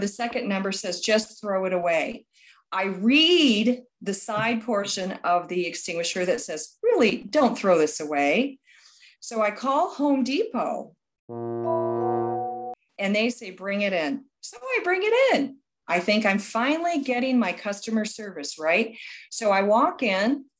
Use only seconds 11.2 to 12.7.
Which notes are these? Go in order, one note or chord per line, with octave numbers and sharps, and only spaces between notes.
A#2
E5 F5 B5
B4 F#5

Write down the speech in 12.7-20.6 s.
and they say, Bring it in. So I bring it in. I think I'm finally getting my customer service right. So I walk in,